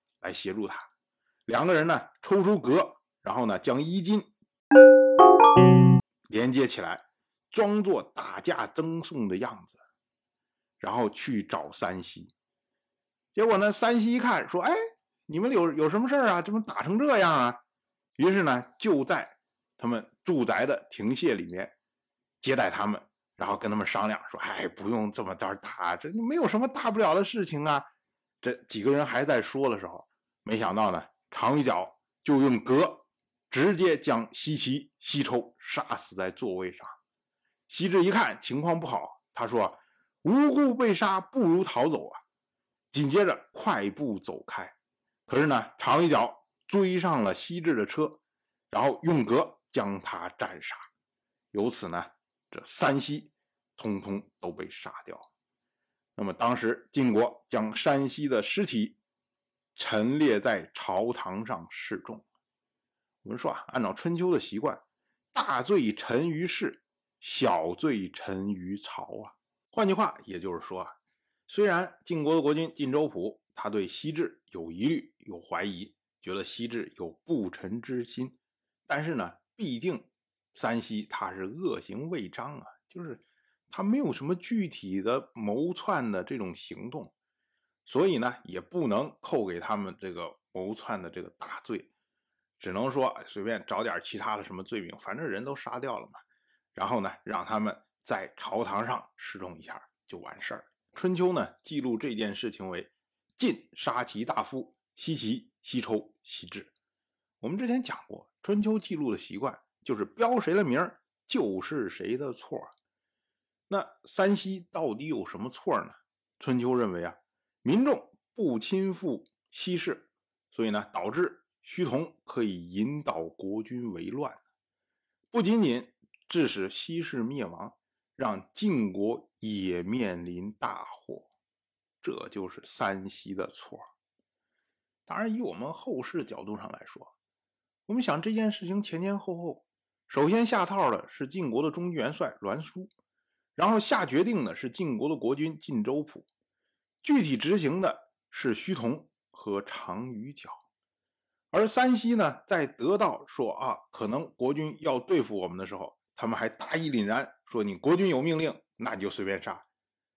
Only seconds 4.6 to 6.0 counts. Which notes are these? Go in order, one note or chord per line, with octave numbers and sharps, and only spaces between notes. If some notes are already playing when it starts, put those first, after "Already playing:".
D4 C5
F4 F#4 G#4 C#6
A#4 A5 D6
C3 F#3 F#4